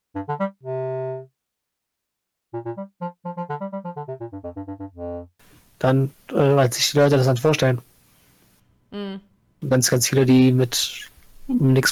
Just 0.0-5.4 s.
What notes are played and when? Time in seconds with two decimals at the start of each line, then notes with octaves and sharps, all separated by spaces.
0.15 G2
0.28 D3
0.39 G3
0.63 C3
2.53 A#2
2.65 A#2
2.77 G3
3.01 F3
3.25 F3
3.37 F3
3.49 D3
3.61 G3
3.73 G3
3.85 F3
3.96 D3
4.08 C3
4.20 A#2
4.32 G2
4.44 F2
4.56 G2
4.67 G2
4.80 G2
4.91 F2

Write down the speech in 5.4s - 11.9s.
dann, äh, als sich die Leute das dann vorstellen. Mhm. Ganz, ganz viele, die mit nichts